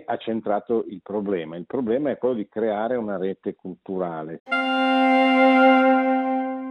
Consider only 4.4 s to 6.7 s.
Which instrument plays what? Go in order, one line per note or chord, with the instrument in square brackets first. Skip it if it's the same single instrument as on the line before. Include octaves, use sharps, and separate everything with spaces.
[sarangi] C4 [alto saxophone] F5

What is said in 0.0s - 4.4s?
ha centrato il problema. Il problema è quello di creare una rete culturale,